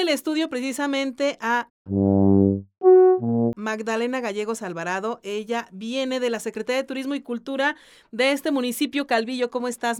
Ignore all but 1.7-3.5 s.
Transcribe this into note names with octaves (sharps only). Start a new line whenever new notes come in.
G2
F#4
A#2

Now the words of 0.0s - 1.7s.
el estudio precisamente a